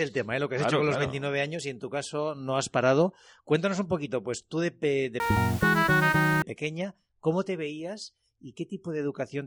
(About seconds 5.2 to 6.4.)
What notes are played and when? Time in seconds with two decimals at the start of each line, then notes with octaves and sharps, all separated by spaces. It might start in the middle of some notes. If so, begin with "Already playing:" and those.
Already playing: A#4
5.30 G#2
5.37 F#2 A#2
5.62 E3 G#3 F#4
5.75 E4
5.88 D#3 F#3 F#4
6.01 D#4
6.14 D#3 F#3 D#4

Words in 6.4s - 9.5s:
pequeña, ¿cómo te veías y qué tipo de educación